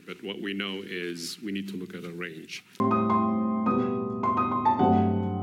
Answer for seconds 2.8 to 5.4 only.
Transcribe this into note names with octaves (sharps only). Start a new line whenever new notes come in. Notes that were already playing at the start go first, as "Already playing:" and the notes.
Already playing: A2 G3 C4 C6
D#6
C6
B2 G3 B3 D#6
C6
D#6
C6
A5
G2 F#3 A3 C4 F#5